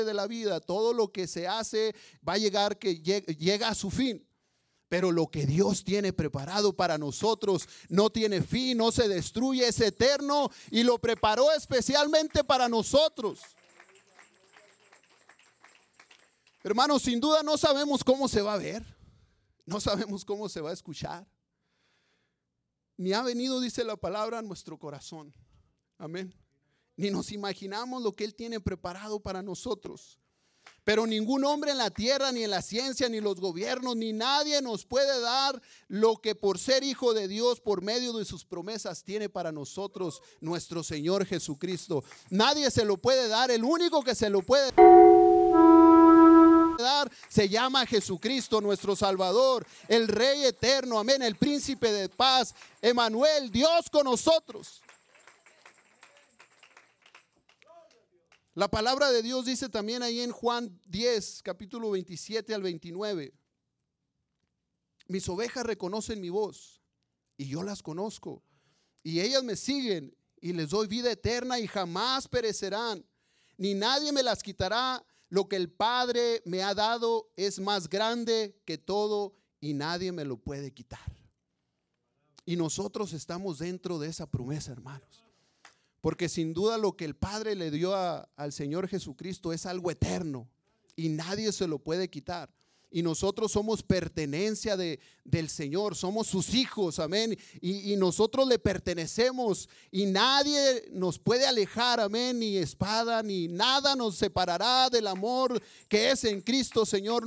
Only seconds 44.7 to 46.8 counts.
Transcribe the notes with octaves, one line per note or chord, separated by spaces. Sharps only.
F4 G#4 F#5
E4